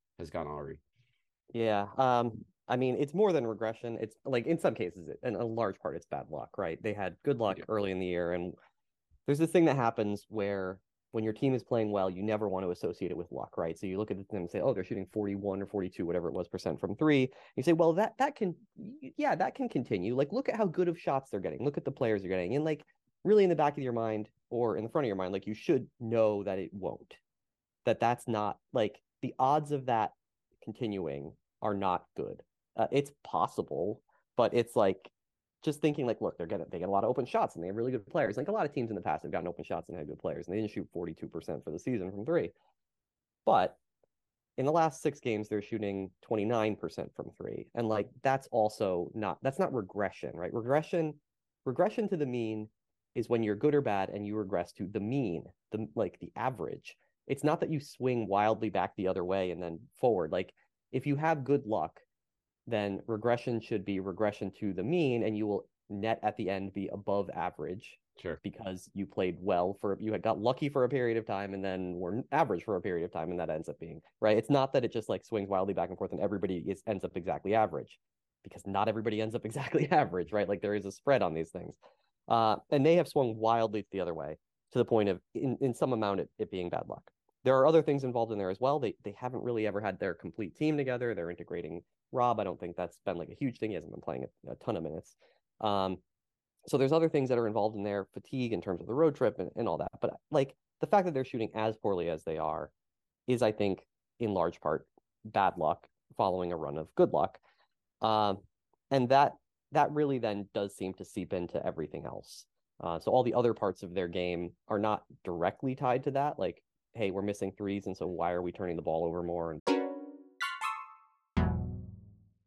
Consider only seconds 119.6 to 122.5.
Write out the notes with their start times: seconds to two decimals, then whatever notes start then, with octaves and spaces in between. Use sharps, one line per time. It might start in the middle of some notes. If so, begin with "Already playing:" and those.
119.67 C#4 D4 F#4 A#4 B4 C#5
120.41 C6 C#6 F6 F#6 A6 B6
120.61 A5 C6 C#6 D#6 E6
121.37 G1 E2 G#2 B2 F#3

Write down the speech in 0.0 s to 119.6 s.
has gone already yeah um i mean it's more than regression. It's like in some cases and a large part it's bad luck right? They had good luck yeah. early in the year and there's this thing that happens where when your team is playing well, you never want to associate it with luck, right? So you look at them and say, oh, they're shooting 41 or 42, whatever it was percent from three. You say, well, that that can, yeah, that can continue. Like, look at how good of shots they're getting. Look at the players they're getting, and like, really in the back of your mind or in the front of your mind, like you should know that it won't. That that's not like the odds of that continuing are not good. Uh, it's possible, but it's like just thinking like, look, they're getting they get a lot of open shots and they have really good players. Like a lot of teams in the past have gotten open shots and had good players, and they didn't shoot 42% for the season from three. But in the last six games, they're shooting 29% from three. And like that's also not that's not regression, right? Regression, regression to the mean is when you're good or bad and you regress to the mean, the like the average. It's not that you swing wildly back the other way and then forward. Like if you have good luck, then regression should be regression to the mean, and you will net at the end be above average. Sure. Because you played well for you had got lucky for a period of time and then were average for a period of time, and that ends up being right. It's not that it just like swings wildly back and forth and everybody is ends up exactly average, because not everybody ends up exactly average, right? Like there is a spread on these things. Uh, and they have swung wildly the other way to the point of in, in some amount it, it being bad luck. There are other things involved in there as well. They they haven't really ever had their complete team together. They're integrating Rob. I don't think that's been like a huge thing. He hasn't been playing a, a ton of minutes. Um, so there's other things that are involved in there, fatigue in terms of the road trip and, and all that. But like the fact that they're shooting as poorly as they are is, I think, in large part bad luck following a run of good luck. Um, and that that really then does seem to seep into everything else. Uh, so all the other parts of their game are not directly tied to that. Like hey, we're missing threes, and so why are we turning the ball over more and